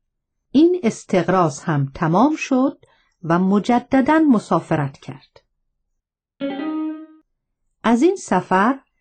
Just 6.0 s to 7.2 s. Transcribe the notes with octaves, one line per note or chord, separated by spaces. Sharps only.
C#4
G4
D#4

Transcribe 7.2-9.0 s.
از این سفر